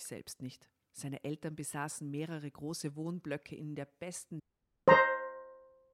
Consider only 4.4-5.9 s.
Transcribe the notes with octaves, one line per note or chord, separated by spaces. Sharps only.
C5 A#5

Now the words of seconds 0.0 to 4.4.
selbst nicht. Seine Eltern besaßen mehrere große Wohnblöcke in der besten